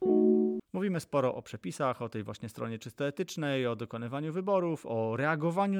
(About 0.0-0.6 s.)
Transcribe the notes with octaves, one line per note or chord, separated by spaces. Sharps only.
A3 D#4 F#4